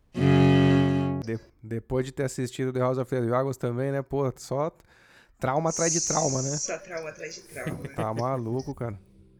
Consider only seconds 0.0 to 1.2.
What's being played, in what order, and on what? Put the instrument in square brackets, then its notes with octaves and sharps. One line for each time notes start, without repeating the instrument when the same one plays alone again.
[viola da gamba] F#2 C#3 C#4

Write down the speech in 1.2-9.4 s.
de- depois de ter assistido The House of the Dragons também, né? Pô, só trauma atrás de trauma, né? Só trauma atrás de trauma. Tá maluco, cara.